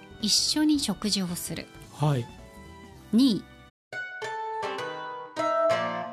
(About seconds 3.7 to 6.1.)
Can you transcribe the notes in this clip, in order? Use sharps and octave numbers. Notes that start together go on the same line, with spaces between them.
F#5
A4 A5
G3 C4 C#4
D#3 B4
D#4 E5
A#2 F3 A#3 D5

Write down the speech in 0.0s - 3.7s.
一緒に食事をする、はい、2位